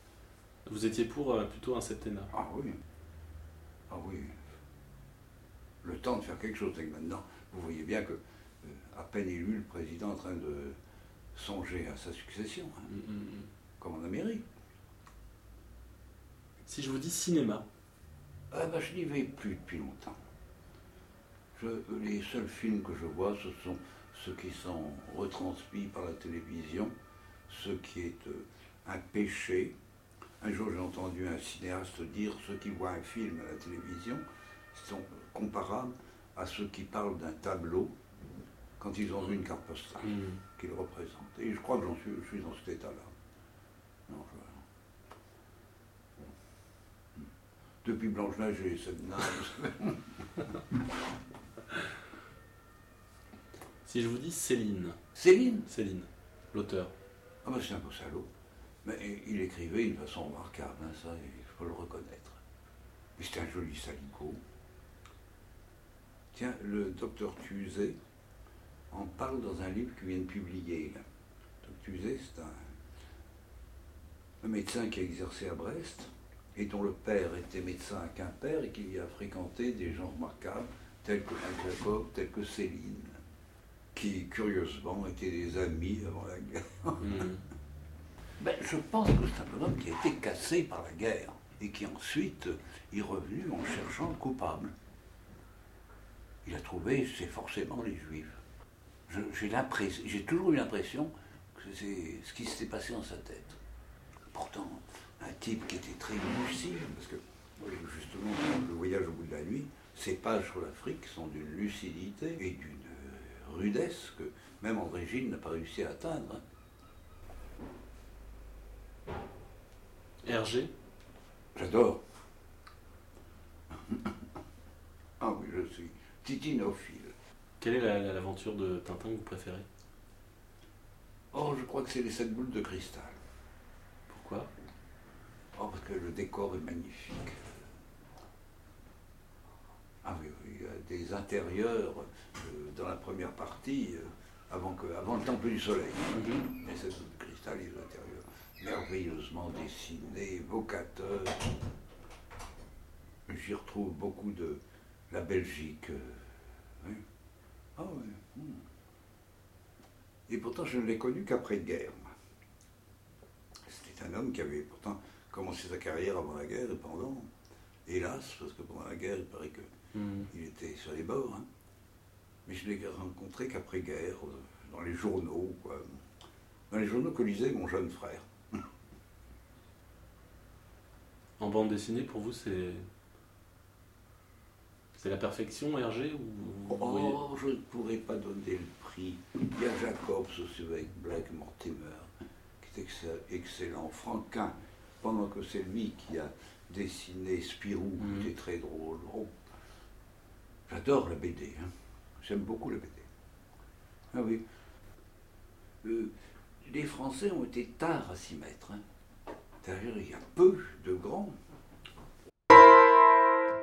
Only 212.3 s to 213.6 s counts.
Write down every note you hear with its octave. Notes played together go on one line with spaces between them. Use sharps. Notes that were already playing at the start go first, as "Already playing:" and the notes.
E4 A#4 C5 A5 B5 C6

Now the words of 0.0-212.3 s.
Vous étiez pour euh, plutôt un septennat. Ah oui. Ah oui. Le temps de faire quelque chose. Que maintenant, vous voyez bien que, euh, à peine élu, le président est en train de songer à sa succession, hein, Mm, mm, mm. comme en Amérique. Si je vous dis cinéma, Ah ben, je n'y vais plus depuis longtemps. Je- les seuls films que je vois, ce sont ceux qui sont retransmis par la télévision, ce qui est euh, un péché. Un jour, j'ai entendu un cinéaste dire ceux qui voient un film à la télévision sont comparables à ceux qui parlent d'un tableau quand ils ont vu une carte postale mm, qu'il représente. Et je crois que j'en suis, je suis dans cet état-là. Non, je- Depuis Blanche-Neige et cette nage. si je vous dis Céline, Céline? Céline, l'auteur, Ah ben c'est un beau salaud. Mais il écrivait d'une façon remarquable, hein, ça, il faut le reconnaître. Et c'était un joli salico. Tiens, le docteur Tuzet en parle dans un livre qu'il vient de publier. Là. Docteur Tuzet, c'est un, un médecin qui a exercé à Brest et dont le père était médecin à Quimper et qui a fréquenté des gens remarquables tels que Jacob, tels que Céline, qui curieusement étaient des amis avant la guerre. Hmm. ben, je pense que c'est un homme qui a été cassé par la guerre et qui ensuite est revenu en cherchant le coupable. Il a trouvé, c'est forcément les Juifs. J'ai toujours eu l'impression que c'est ce qui s'était passé dans sa tête. Pourtant, un type qui était très lucide, parce que justement, le voyage au bout de la nuit, ces pages sur l'Afrique sont d'une lucidité et d'une rudesse que même André Gilles n'a pas réussi à atteindre. Hergé? J'adore. ah oui, je suis titinophile. Quelle est l'aventure de Tintin que vous préférez? Oh, je crois que c'est les sept boules de cristal. Pourquoi? Oh, parce que le décor est magnifique. Ah oui, oui, il y a des intérieurs euh, dans la première partie, euh, avant, que, avant le temple du soleil. Mhm. Mais c'est de cristal, les intérieurs merveilleusement dessinés, évocateurs. J'y retrouve beaucoup de la Belgique. Euh, ah oui. Hmm. Et pourtant, je ne l'ai connu qu'après-guerre. C'était un homme qui avait pourtant commencé sa carrière avant la guerre et pendant. Hélas, parce que pendant la guerre, il paraît que Hmm. Il était sur les bords. Hein. Mais je ne l'ai rencontré qu'après-guerre, euh, dans les journaux, quoi. Dans les journaux que lisait mon jeune frère. En bande dessinée, pour vous, c'est. C'est la perfection, Hergé ou Oh, je ne pourrais pas donner le prix. Il y a Jacobs aussi avec Black Mortimer, qui est excellent. Franquin, pendant que c'est lui qui a dessiné Spirou, qui hmm. était très drôle. Oh, J'adore la BD. Hein. J'aime beaucoup la BD. Ah oui. Euh, les Français ont été tard à s'y mettre. Hein. D'ailleurs, il y a peu de grands.